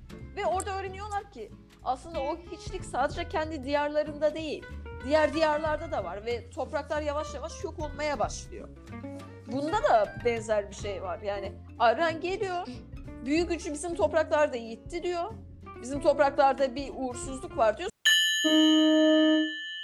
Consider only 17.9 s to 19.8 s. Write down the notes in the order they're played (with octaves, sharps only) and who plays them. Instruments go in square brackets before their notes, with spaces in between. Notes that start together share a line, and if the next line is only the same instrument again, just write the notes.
[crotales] A6 F#7 G7
[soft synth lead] D#4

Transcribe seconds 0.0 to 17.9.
Ve orada öğreniyorlar ki aslında o hiçlik sadece kendi diyarlarında değil, diğer diyarlarda da var ve topraklar yavaş yavaş yok olmaya başlıyor. Bunda da benzer bir şey var. Yani Arren geliyor, büyük gücü bizim topraklarda yitti diyor. Bizim topraklarda bir uğursuzluk var diyor.